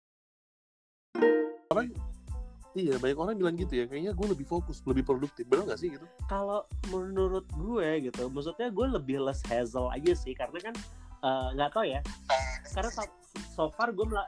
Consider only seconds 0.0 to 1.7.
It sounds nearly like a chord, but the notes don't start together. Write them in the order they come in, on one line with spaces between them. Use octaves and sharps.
F4 D#4 A#4